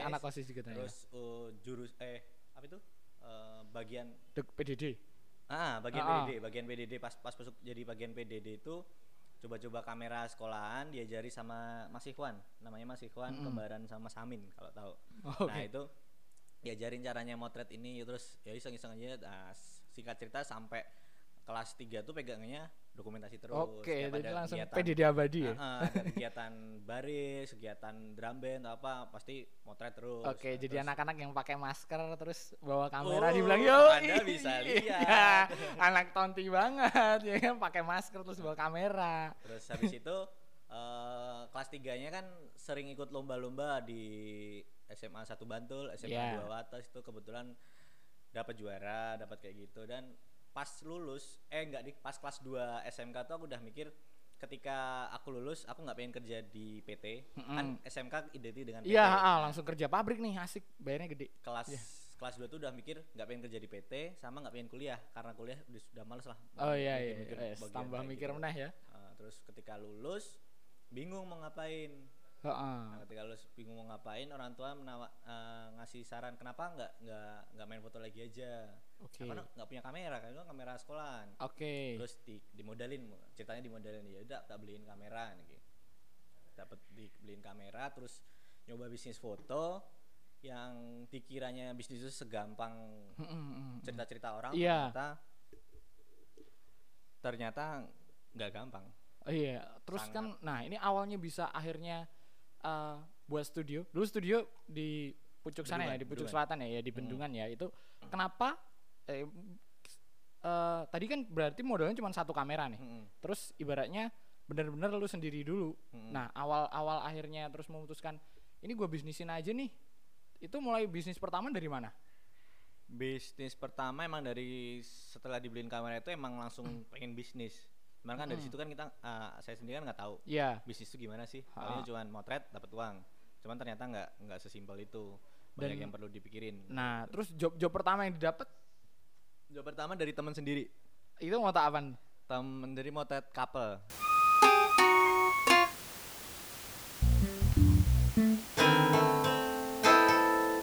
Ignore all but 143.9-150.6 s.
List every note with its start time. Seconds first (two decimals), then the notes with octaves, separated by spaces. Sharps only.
144.00 D#6
144.42 G4 G#4
144.78 D#4 F#4 C#6
145.05 C#6
145.47 F4 C#5
147.02 A#1
147.22 G3
147.42 D#1
147.57 C2 F2 G#2 D4
147.86 B1
148.17 A3
148.57 D3 D#3 B3 C4 A#4 G#5
148.93 A3
149.24 C4
149.83 B3 E4 A4 C5 D#5 G5
150.08 A4